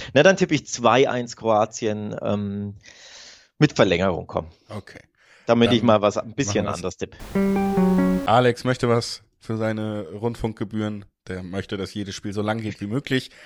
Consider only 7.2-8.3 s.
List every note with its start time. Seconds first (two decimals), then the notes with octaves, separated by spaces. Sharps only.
7.35 G3
7.56 G4
7.77 F#3
7.98 C#4